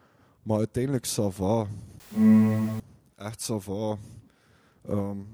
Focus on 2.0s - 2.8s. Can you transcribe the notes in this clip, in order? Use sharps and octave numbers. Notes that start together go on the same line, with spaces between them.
A2